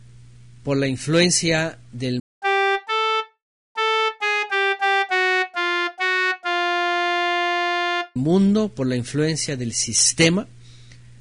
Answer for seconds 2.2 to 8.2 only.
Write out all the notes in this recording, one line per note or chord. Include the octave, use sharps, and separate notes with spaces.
G4
A4
A4
G#4
G4
G4
F#4
F4
F#4
F4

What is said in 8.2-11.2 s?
mundo, por la influencia del sistema,